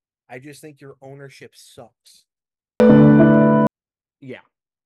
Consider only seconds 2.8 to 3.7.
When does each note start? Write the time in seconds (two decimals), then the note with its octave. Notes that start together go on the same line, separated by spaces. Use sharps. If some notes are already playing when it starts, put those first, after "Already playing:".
Already playing: A3 B4 D5
2.89 D3
3.19 E4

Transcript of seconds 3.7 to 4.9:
Yeah.